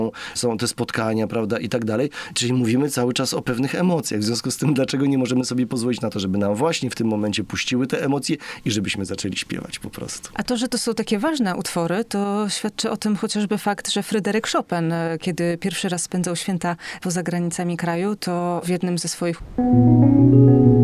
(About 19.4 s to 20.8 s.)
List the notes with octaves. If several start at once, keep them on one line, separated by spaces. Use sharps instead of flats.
B3
A#2
D#4
C#4
B2
G#4
B3
A#2